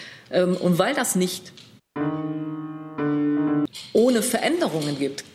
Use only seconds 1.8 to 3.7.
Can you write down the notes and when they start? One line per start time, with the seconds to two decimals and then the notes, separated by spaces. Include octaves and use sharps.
1.96 D3
2.00 D#3
2.98 D3
3.37 D#3
3.47 D3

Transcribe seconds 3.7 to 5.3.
ohne Veränderungen gibt.